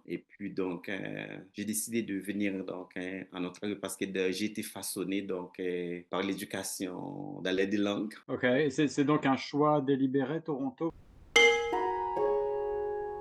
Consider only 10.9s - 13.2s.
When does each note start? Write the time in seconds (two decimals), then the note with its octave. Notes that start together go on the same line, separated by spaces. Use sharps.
11.36 A#4 G#5 C7 G7
11.72 F#4 A#5 B5
12.16 G#4 C#5 C#6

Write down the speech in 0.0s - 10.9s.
Et puis, donc, euh, j'ai décidé de venir donc, euh, en Ontario parce que j'ai été façonné donc, euh, par l'éducation dans les deux langues. OK. C'est donc un choix délibéré, Toronto?